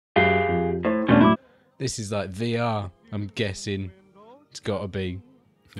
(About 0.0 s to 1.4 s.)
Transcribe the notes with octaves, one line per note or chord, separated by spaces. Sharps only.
F#2 G4 G#4 F5
F2
A2 C5
E1 A3 B3 C#4 D4
A2 F#3 E4 D6